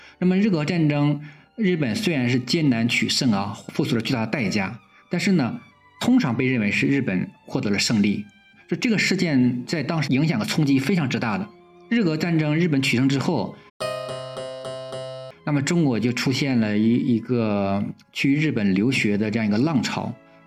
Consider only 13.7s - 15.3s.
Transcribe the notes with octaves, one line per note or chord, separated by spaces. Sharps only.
C3 D#5
C3
C3
C3
C3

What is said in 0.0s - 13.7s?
那么日俄战争，日本虽然是艰难取胜啊，付出了巨大的代价，但是呢，通常被认为是日本获得了胜利。就这个事件在当时影响和冲击非常之大的。日俄战争，日本取胜之后。